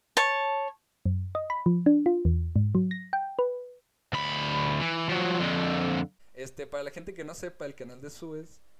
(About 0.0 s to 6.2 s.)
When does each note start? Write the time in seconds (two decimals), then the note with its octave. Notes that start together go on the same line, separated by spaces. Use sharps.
0.17 C#5 A5
1.06 F#2
1.35 D#5
1.50 B5
1.66 F3
1.86 D4
2.06 F4
2.25 E2
2.56 G#2
2.75 F#3
2.91 A#6
3.13 G5
3.39 B4
4.13 D2 B5
4.81 E3
5.10 F3 F#3
5.40 F2 D3